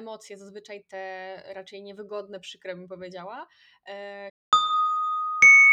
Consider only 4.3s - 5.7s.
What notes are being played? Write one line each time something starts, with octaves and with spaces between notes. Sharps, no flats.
D#6
C#7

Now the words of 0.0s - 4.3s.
emocje, zazwyczaj te raczej niewygodne, przykre bym powiedziała, e,